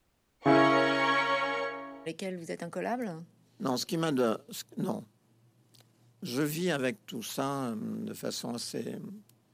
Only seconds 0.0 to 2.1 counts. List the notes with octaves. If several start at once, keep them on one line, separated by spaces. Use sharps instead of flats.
C#3 C#4 E4 A#4 C#6